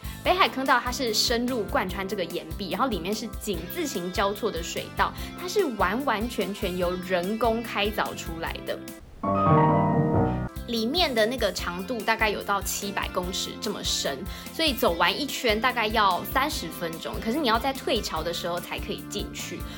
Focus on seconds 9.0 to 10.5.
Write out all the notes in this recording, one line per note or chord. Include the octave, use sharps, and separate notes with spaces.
G2 C#6
D#6
D#3 A#3 C#6
A#5
G2 B5
D#3 A#3
B1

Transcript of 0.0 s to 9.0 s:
北海坑道它是深入贯穿这个岩壁，然后里面是井字形交错的水道，它是完完全全由人工开凿出来的。